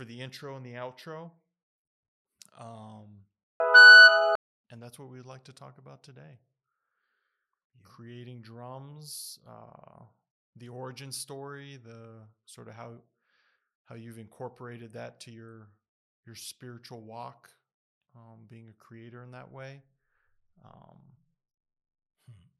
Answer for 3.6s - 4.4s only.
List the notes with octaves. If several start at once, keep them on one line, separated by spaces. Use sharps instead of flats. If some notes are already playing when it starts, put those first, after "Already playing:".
Already playing: G#4 B4 E5
F#6